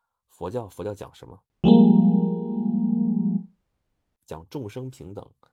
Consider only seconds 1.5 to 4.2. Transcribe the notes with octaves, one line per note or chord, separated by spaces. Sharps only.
F3 G3 G#3 A#3